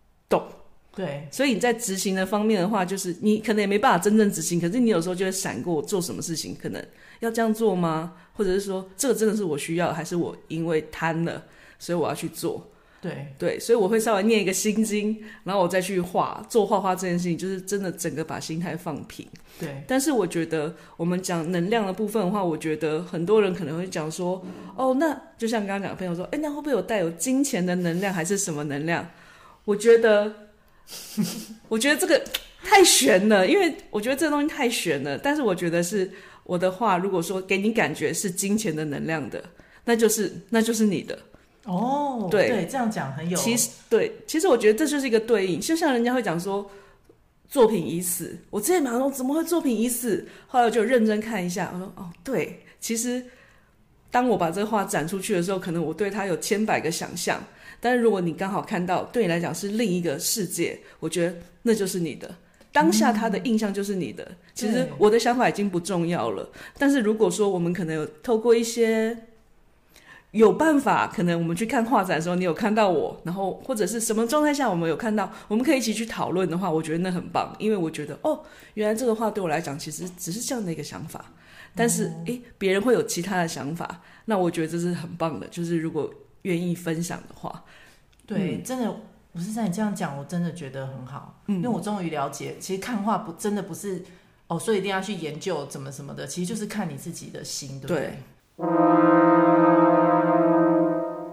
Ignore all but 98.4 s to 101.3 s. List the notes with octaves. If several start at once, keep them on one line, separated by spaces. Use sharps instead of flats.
E3 F3 D#4 E4